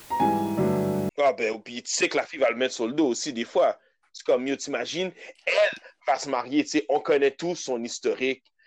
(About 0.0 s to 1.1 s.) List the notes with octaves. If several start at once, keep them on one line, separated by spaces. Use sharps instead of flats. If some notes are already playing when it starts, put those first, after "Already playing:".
A#5
G#2 E3 G3 G#5
G2 D3 F#3 A3 D4